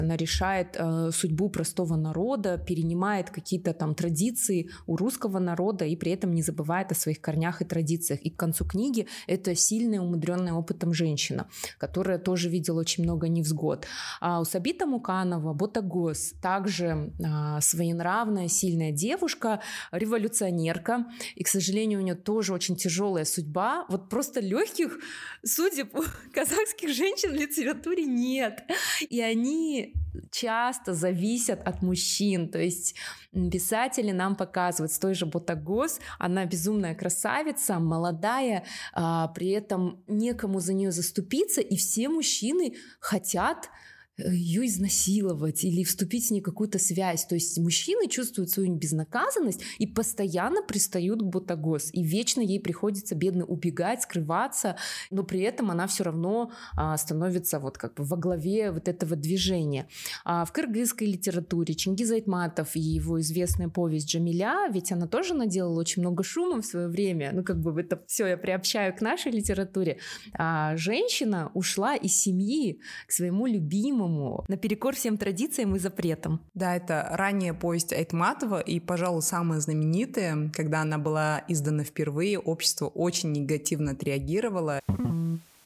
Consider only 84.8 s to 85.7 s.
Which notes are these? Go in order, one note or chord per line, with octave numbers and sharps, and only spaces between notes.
F#2
F#3
B3
A#2
E3